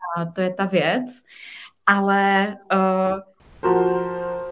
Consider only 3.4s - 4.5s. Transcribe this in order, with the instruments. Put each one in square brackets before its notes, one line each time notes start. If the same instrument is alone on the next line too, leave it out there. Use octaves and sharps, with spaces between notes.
[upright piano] F3 F#4 A#4 C5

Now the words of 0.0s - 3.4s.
a to je ta věc. Ale uh,